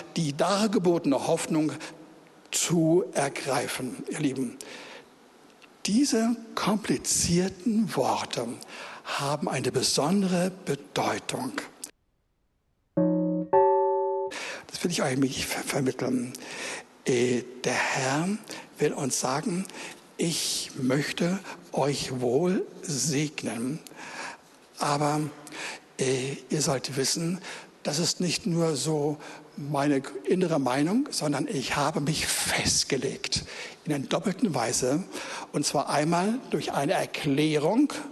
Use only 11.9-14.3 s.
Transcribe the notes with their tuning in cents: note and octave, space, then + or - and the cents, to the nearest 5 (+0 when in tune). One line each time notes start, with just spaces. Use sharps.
F3 +0 D#4 +0 C#5 +0
G4 -25 C#5 +0 A5 +0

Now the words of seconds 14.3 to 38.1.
Das will ich euch vermitteln. Äh, der Herr will uns sagen, ich möchte euch wohl segnen. Aber äh, ihr sollt wissen, das ist nicht nur so meine innere Meinung, sondern ich habe mich festgelegt in einer doppelten Weise. Und zwar einmal durch eine Erklärung,